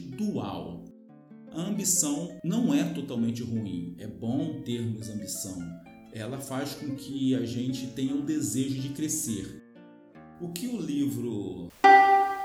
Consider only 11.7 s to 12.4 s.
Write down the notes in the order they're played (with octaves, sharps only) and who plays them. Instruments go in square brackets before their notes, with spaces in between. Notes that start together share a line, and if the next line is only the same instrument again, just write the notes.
[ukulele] G4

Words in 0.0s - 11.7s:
dual. A ambição não é totalmente ruim, é bom termos ambição. Ela faz com que a gente tenha o desejo de crescer. O que o livro